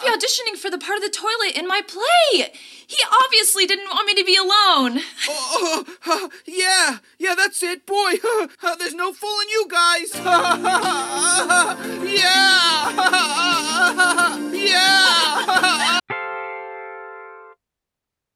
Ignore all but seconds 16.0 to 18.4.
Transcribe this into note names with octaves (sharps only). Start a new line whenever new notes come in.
G4 A4 C5 F5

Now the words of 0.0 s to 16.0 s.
be auditioning for the part of the toilet in my play. He obviously didn't want me to be alone. Oh, uh, yeah, yeah, that's it, boy. Uh, there's no fooling you guys. yeah, yeah,